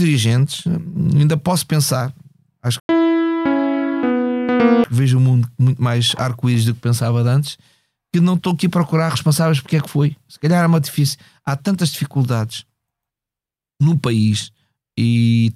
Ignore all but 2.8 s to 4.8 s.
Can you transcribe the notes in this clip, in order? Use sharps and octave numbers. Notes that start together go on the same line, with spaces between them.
E4
C#4
B3
B3
A#3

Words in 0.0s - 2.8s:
dirigentes, hum, ainda posso pensar, acho